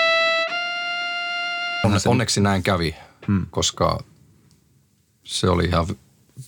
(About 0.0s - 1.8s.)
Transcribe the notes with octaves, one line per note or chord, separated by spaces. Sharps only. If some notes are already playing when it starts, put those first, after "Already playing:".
Already playing: E5
F5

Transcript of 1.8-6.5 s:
onhan se- onneksi näin kävi, hmm. koska se oli ihan